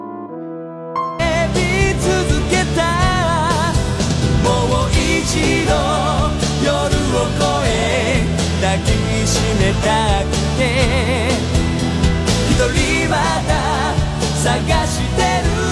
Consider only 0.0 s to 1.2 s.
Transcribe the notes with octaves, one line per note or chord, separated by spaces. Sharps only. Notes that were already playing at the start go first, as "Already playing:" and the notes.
Already playing: A2 G#3 D4 F4 B5
E3 B3 E4 B4
C6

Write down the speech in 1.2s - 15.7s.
び続けたもう一度夜を越え抱きしめたくて一人また探して